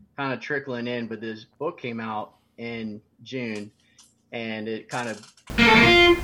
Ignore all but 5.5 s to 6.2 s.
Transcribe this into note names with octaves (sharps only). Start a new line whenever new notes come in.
A#3
A4
A#3
F4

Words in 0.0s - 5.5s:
kind of trickling in. But this book came out in June, and it kind of